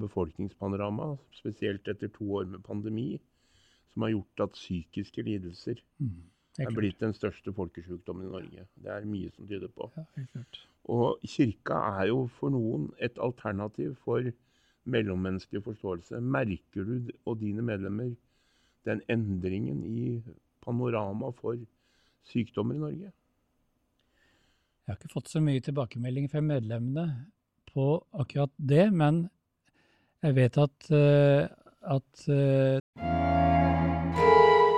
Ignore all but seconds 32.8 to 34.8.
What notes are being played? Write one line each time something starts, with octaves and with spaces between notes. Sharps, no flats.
E2 C#4 F5
F3 G#3 A3 A#4 B5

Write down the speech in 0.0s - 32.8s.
befolkningspanorama, spesielt etter to år med pandemi, som har gjort at psykiske lidelser mm, er blitt den største folkesjukdommen i Norge. Det er mye som tyder på. Ja. Og kirka er jo for noen et alternativ for mellommenneskelig forståelse. Merker du og dine medlemmer den endringen i panorama for sykdommer i Norge? Jeg har ikke fått så mye tilbakemelding fra medlemmene på akkurat det, men jeg vet at, eh, at eh,